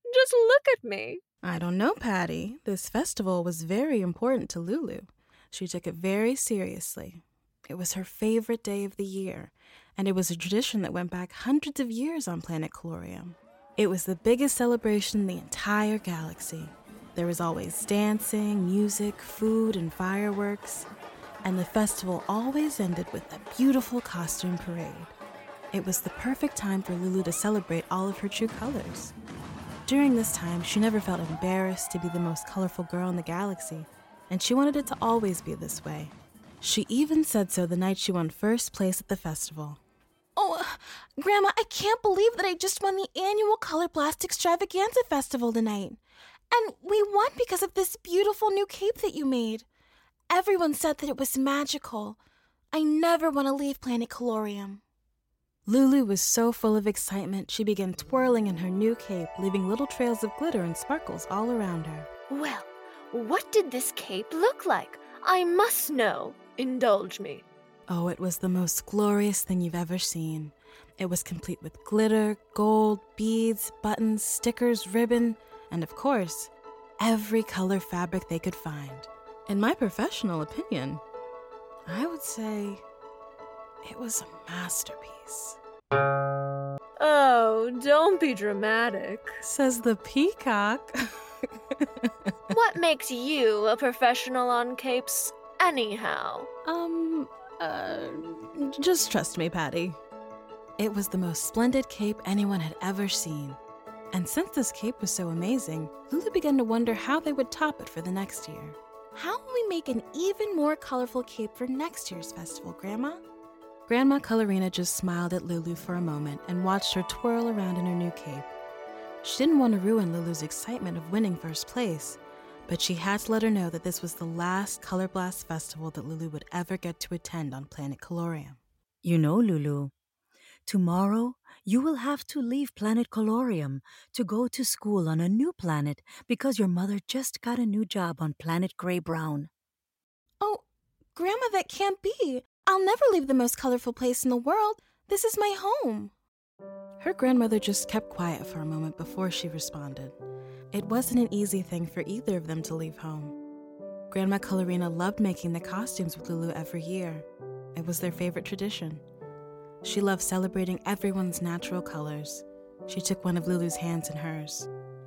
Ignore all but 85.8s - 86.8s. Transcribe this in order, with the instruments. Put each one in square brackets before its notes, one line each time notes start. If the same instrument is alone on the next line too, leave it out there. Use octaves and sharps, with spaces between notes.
[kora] C#3